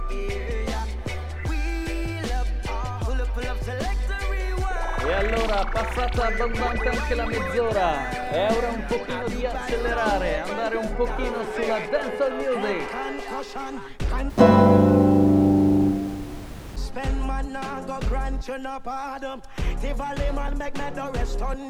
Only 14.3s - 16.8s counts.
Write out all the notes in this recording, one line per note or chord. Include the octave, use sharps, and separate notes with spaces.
D2 G2 C4 B4 E5